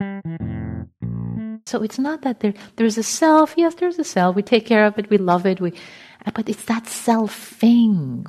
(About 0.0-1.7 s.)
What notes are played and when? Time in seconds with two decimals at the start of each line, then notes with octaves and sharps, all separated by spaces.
0.01 G3
0.25 E3
0.40 F1 F2 A2
1.02 A#1
1.36 A3